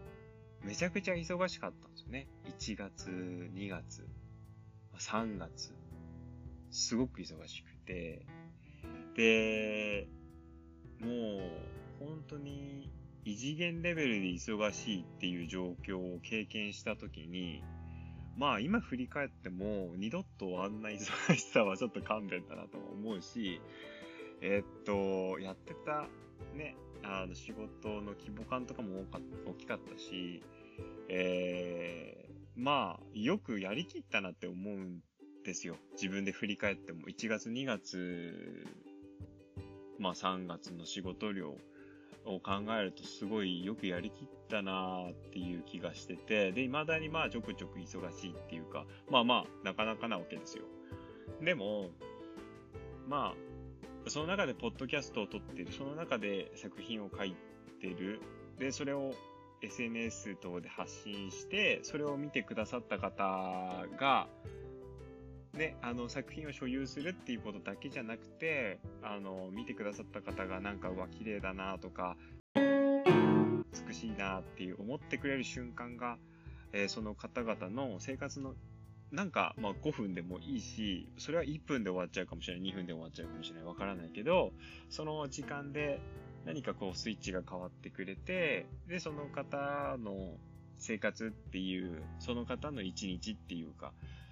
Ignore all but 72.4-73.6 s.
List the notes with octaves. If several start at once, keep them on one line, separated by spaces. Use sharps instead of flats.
C#4
A2 D#3 F3 F4 F#4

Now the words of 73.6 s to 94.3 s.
美しいなっていう思ってくれる瞬間が、えー、その方々の生活の、なんか、まあ5分でもいいし、それは1分で終わっちゃうかもしれない、2分で終わっちゃうかもしれない、わからないけど、その時間で何かこうスイッチが変わってくれて、で、その方の生活っていう、その方の一日っていうか、